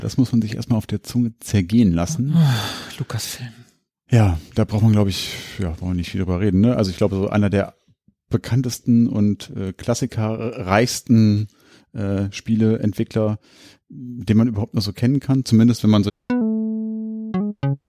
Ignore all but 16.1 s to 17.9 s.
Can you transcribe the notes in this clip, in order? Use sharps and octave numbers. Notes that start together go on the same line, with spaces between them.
B3
A3
F#3
G#3
C#3